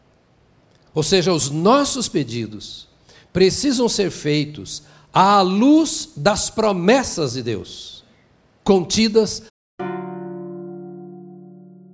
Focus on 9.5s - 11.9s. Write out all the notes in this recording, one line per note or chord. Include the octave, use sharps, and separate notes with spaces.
D3 F#3 F4 F#4 D5